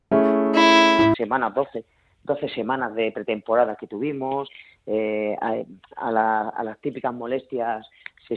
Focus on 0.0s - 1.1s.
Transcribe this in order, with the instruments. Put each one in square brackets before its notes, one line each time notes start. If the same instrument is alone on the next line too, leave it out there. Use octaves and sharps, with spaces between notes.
[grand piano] A3 C#4 E4 G#4
[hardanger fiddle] E4
[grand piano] A2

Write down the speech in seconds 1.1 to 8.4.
semanas, doce, doce semanas de pretemporada que tuvimos, eh, a, las típicas molestias se